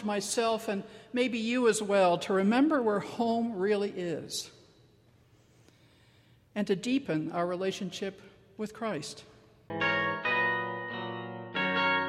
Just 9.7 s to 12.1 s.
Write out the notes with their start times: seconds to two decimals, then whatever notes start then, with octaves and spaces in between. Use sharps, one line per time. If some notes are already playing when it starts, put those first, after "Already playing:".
Already playing: G#2 E3
9.81 A#4 C#5
10.24 A#2 F#3 B4 D#5
10.90 A#2 F#3
11.54 F#2 D#3 F#3 A#4 C#5
11.76 A#4 C#5